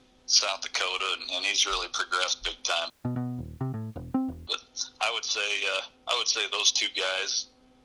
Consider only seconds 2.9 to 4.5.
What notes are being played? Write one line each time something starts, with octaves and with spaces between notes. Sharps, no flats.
B2
B2
D#1
C3
A2
E1
C4
E1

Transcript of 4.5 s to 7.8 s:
But I would say, uh, I would say those two guys